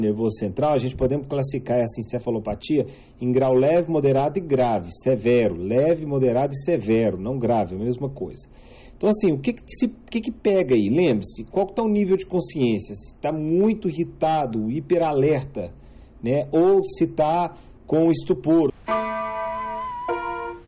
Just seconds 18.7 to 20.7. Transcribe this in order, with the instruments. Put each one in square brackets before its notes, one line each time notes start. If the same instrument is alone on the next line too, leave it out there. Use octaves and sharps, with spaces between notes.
[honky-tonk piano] A3 D6 [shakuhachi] B5
[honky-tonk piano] F4 A#4